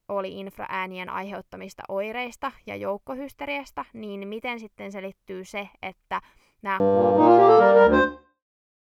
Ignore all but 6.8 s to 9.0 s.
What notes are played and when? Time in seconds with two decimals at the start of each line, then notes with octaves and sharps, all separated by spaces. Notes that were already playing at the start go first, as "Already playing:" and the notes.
Already playing: G2
6.92 A#2
7.14 A#2 D#4
7.27 F4
7.37 A#3 G4
7.48 A4
7.58 G3 A#4
7.75 A#4
7.81 D2
7.92 C5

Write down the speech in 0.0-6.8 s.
oli infraäänien aiheuttamista oireista ja joukkohysteriasta, niin miten sitten selittyy se, että nämä